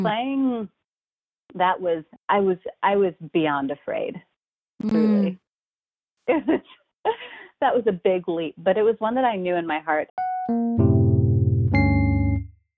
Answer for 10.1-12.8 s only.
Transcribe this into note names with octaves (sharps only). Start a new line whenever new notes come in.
F#5
A#3
F#2 A2 C3
D2 G2 C#4 C7